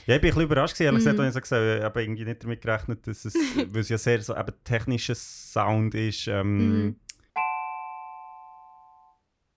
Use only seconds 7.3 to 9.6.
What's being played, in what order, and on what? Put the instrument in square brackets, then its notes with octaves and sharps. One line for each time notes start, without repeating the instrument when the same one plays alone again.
[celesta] F#5 A5 C6 D7 E7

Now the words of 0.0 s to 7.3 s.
Ja, ich bin ein bisschen überrascht gewesen, ehrlich Mhm. gesagt, als ich so gesagt habe, ich habe irgendwie nicht damit gerechnet, dass es, weil es ja sehr so eben technischer Sound ist, ähm, Mhm.